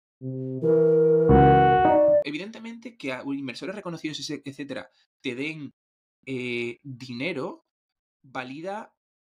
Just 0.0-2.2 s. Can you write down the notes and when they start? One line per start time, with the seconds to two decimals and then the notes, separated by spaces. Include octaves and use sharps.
0.22 C3
0.62 E3 A#4
1.29 C#2 F#4
1.85 D#4 D5